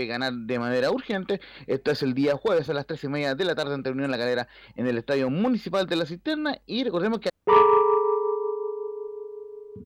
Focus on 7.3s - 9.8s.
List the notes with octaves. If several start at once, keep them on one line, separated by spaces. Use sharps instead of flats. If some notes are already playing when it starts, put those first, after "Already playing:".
G#4 A4 A#5 B5 D6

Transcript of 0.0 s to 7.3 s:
ganar de manera urgente. Esto es el día jueves a las tres y media de la tarde ante Unión La Calera en el Estadio Municipal de la Cisterna. Y recordemos que